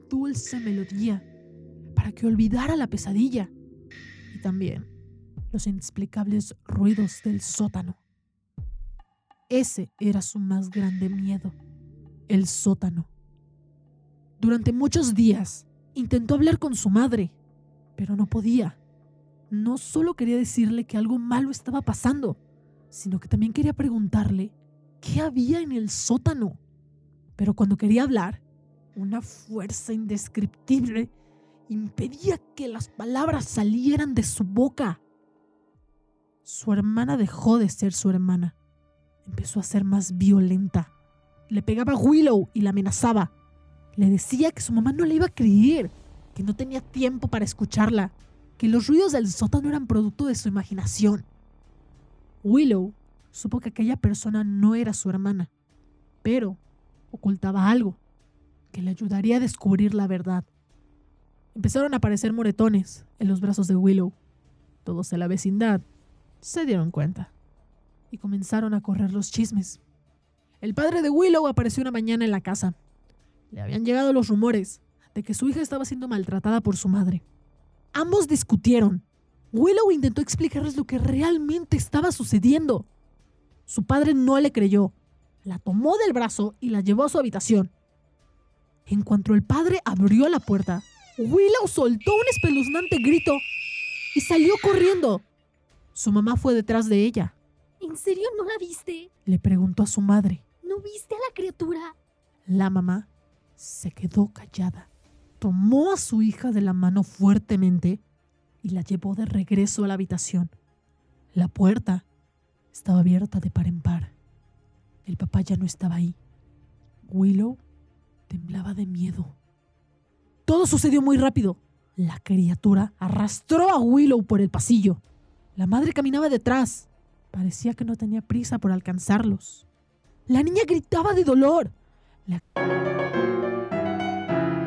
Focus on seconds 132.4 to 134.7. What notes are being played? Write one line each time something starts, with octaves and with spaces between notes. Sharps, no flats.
F2 C#3 F#3 C#5
C#5
D5
C#5
A#2 F#3 C5
D5
G2 E3 E5
F#5
F#5
F2 C#3 E3 E5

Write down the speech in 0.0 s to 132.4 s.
dulce melodía para que olvidara la pesadilla y también los inexplicables ruidos del sótano. Ese era su más grande miedo, el sótano. Durante muchos días intentó hablar con su madre, pero no podía. No solo quería decirle que algo malo estaba pasando, sino que también quería preguntarle qué había en el sótano. Pero cuando quería hablar, una fuerza indescriptible impedía que las palabras salieran de su boca. Su hermana dejó de ser su hermana. Empezó a ser más violenta. le pegaba a Willow y la amenazaba. Le decía que su mamá no le iba a creer, que no tenía tiempo para escucharla, que los ruidos del sótano eran producto de su imaginación. Willow supo que aquella persona no era su hermana, pero ocultaba algo que le ayudaría a descubrir la verdad. Empezaron a aparecer moretones en los brazos de Willow. Todos en la vecindad se dieron cuenta y comenzaron a correr los chismes. El padre de Willow apareció una mañana en la casa. Le habían llegado los rumores de que su hija estaba siendo maltratada por su madre. Ambos discutieron. Willow intentó explicarles lo que realmente estaba sucediendo. Su padre no le creyó. La tomó del brazo y la llevó a su habitación. En cuanto el padre abrió la puerta, Willow soltó un espeluznante grito y salió corriendo. Su mamá fue detrás de ella. ¿En serio no la viste? Le preguntó a su madre. ¿No viste a la criatura? La mamá se quedó callada. Tomó a su hija de la mano fuertemente y la llevó de regreso a la habitación. La puerta estaba abierta de par en par. El papá ya no estaba ahí. Willow temblaba de miedo. Todo sucedió muy rápido. La criatura arrastró a Willow por el pasillo. La madre caminaba detrás. Parecía que no tenía prisa por alcanzarlos. La niña gritaba de dolor. La